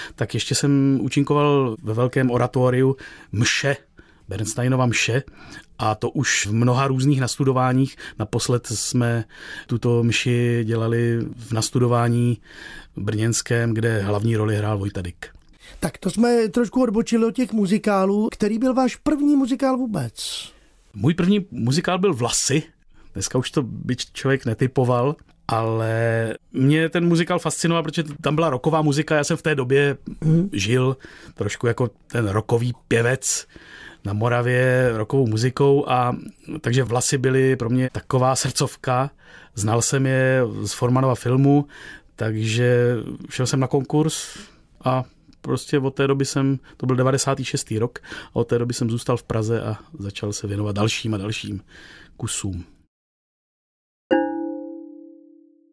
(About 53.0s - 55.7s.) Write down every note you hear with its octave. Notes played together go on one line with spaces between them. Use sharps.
D4 E4 C5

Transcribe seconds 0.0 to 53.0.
tak ještě jsem účinkoval ve velkém oratoriu Mše, Bernsteinova mše a to už v mnoha různých nastudováních. Naposled jsme tuto mši dělali v nastudování brněnském, kde hlavní roli hrál Vojtadik. Tak to jsme trošku odbočili od těch muzikálů. Který byl váš první muzikál vůbec? Můj první muzikál byl Vlasy. Dneska už to by člověk netypoval, ale mě ten muzikál fascinoval, protože tam byla roková muzika, já jsem v té době mm. žil trošku jako ten rokový pěvec na Moravě rokovou muzikou a takže vlasy byly pro mě taková srdcovka. Znal jsem je z Formanova filmu, takže šel jsem na konkurs a prostě od té doby jsem, to byl 96. rok, a od té doby jsem zůstal v Praze a začal se věnovat dalším a dalším kusům.